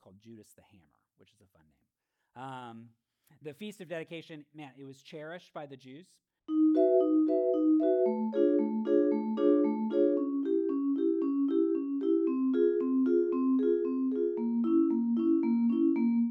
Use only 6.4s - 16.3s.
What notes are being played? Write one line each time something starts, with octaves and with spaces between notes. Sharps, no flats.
D#4
F#4 B4 E5
D#4
F#4 B4 E5
D#4
F#4 B4 E5
A3
D4 F4 G#4 C#5
A3
D4 F4 G#4 C#5
A3
D4 F4 G#4 C#5
A3
D4 F4 G#4 C#5
C#4
E4 G4
C#4
E4 G4
C#4
E4 G4
C#4
E4 G4
C4
F4 G#4
C4
F4 G#4
C4
F4 G#4
C4
F4 G#4
A#3
C#4 E4
A#3
C#4 E4
A#3
C#4 E4
A#3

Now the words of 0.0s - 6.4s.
called Judas the Hammer, which is a fun name. Um, the Feast of Dedication, man, it was cherished by the Jews